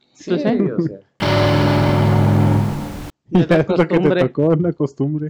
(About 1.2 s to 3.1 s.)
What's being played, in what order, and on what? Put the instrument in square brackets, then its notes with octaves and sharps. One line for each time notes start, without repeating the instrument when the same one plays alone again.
[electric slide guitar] G#2 D3 F#3 G#3 D4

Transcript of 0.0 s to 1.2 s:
Sí, sí. o sea,